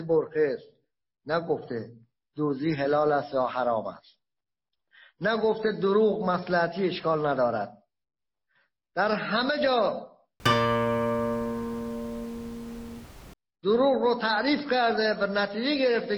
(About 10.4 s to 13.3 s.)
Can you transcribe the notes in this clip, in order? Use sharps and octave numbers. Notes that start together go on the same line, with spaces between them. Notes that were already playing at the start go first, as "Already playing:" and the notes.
A#2 D5